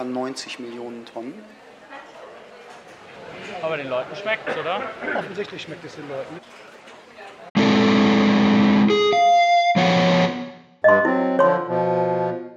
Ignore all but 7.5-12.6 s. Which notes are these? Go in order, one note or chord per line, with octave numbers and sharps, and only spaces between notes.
G#3 C4 D4 E4 G#4 A4
G#4
F5
F3 B3 C#5 F#5
G2 D#5 C6
F#3 C4 E4
D3 F3 C#5 C6
B2 F3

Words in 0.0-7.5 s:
90 Millionen Tonnen. Aber den Leuten schmeckt es, oder? Offensichtlich schmeckt es den Leuten.